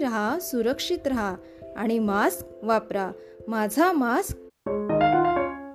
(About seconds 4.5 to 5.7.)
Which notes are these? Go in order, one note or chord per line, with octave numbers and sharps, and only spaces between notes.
G#3 C#5
D#3 D#5
F5
F4 F#5
F5
C#4 C#5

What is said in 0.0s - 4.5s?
राहा सुरक्षित राहा आणि मास्क वापरा. माझा मास्क